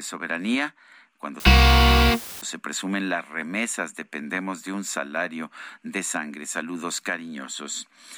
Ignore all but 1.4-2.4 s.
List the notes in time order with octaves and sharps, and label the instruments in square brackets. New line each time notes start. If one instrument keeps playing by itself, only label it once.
[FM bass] C2 [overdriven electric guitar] A#3 F#4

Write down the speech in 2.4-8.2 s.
se presumen las remesas, dependemos de un salario de sangre. Saludos cariñosos.